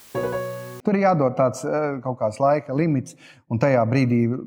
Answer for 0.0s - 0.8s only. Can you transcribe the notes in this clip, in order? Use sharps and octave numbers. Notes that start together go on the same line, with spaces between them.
B2 F#3 B3 C#5
B4
C#5